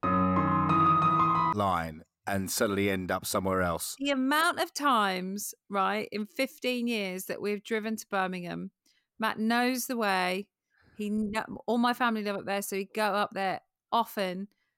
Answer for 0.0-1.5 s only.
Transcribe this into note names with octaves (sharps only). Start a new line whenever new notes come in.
F#2 D#6
D#3 C6
E3 D#6
D#6
E3 D#6
C6
B5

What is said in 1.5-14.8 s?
line and suddenly end up somewhere else. the amount of times, right, in 15 years that we've driven to Birmingham, Matt knows the way. He all my family live up there, so he go up there often,